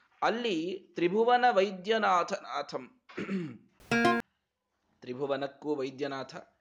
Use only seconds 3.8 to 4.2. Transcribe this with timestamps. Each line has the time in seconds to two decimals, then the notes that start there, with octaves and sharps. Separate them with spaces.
3.91 A#3
4.05 F4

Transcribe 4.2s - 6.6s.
ತ್ರಿಭುವನಕ್ಕೂ ವೈದ್ಯನಾಥ